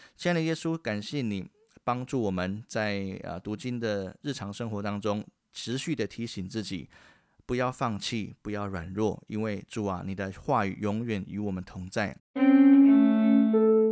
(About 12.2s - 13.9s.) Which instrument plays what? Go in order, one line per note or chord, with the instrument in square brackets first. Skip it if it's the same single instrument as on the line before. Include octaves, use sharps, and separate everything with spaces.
[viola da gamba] C4 [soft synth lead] C#4
[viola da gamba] A3
[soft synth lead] A4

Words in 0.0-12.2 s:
亲爱的耶稣，感谢你帮助我们在啊读经的日常生活当中，持续的提醒自己不要放弃，不要软弱，因为主啊，你的话语永远与我们同在。